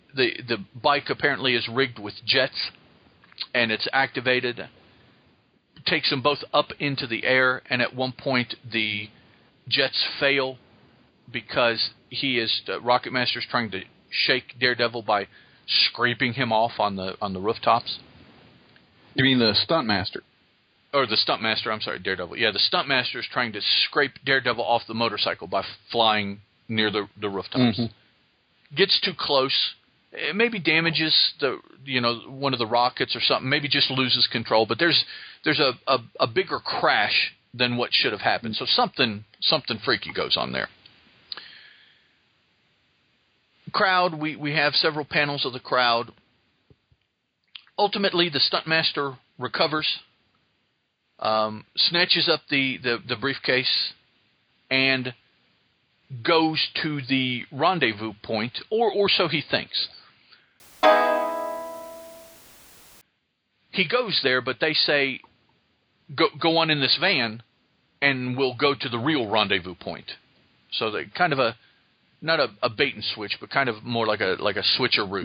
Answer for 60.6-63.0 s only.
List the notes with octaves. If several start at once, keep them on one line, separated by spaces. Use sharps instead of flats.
G#3 B3 D#4 E4